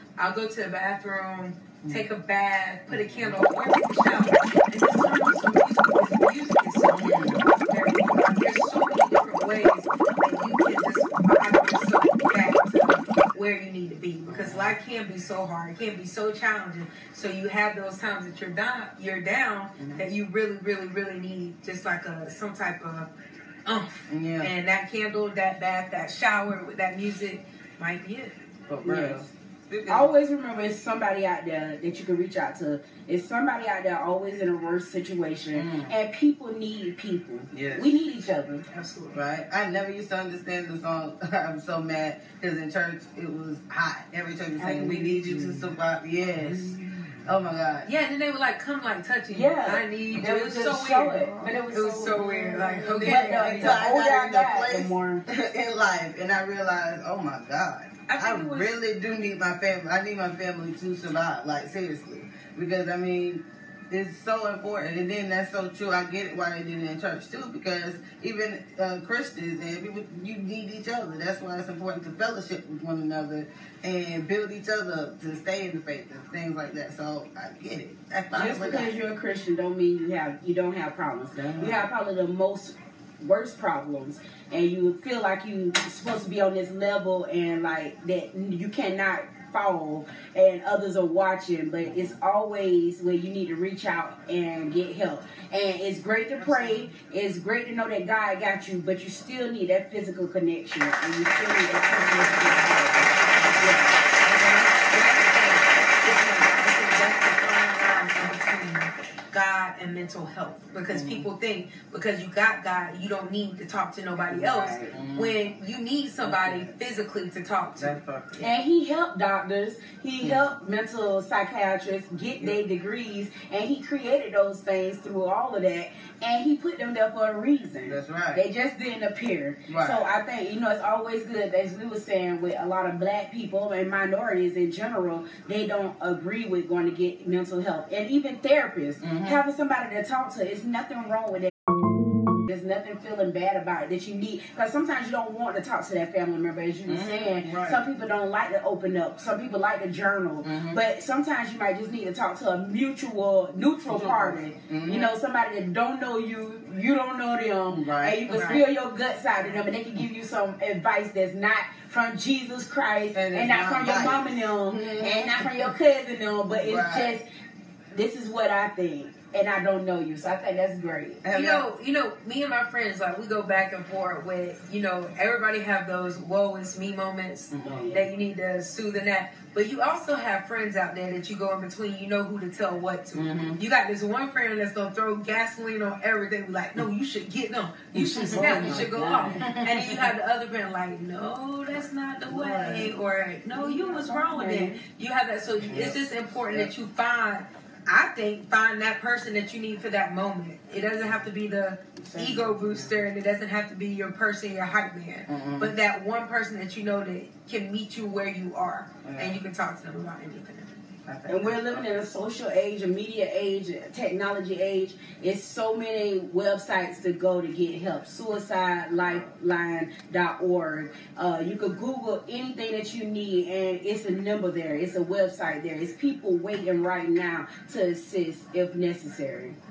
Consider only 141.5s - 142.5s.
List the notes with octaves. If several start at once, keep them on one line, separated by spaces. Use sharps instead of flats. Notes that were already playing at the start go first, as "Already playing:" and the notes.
F3 C#6
A2 C6
A#3
A2
F3 C#6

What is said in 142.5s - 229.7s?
There's nothing feeling bad about it that you need. Because sometimes you don't want to talk to that family member, as you were saying. Mm-hmm. Right. Some people don't like to open up. Some people like to journal. Mm-hmm. But sometimes you might just need to talk to a mutual, neutral party. Mm-hmm. You know, somebody that don't know you, you don't know them, Right. and you can Right. spill your guts out of them, and they can give you some advice that's not from Jesus Christ, And and, not not from your mom and them, and not from your cousin them, but it's just this is what I think, and I don't know you, so I think that's great. You y'all- know, you know, me and my friends like we go back and forth with, you know, everybody have those woe is me moments Mm-hmm. that you need to soothe and that. But you also have friends out there that you go in between, you know who to tell what to. Mm-hmm. You got this one friend that's gonna throw gasoline on everything, like, no, you should get them, you should snap, you should go off. And then you have the other friend like, no, that's not the way, or no, you was wrong with it. You have that, so it's just important that you find. I think find that person that you need for that moment. It doesn't have to be the ego booster, and it doesn't have to be your person, your hype man, mm-hmm. but that one person that you know that can meet you where you are, and you can talk to them about anything. And we're living in a social age, a media age, a technology age. It's so many websites to go to get help. SuicideLifeline.org. Uh, you could Google anything that you need, and it's a number there. It's a website there. It's people waiting right now to assist if necessary.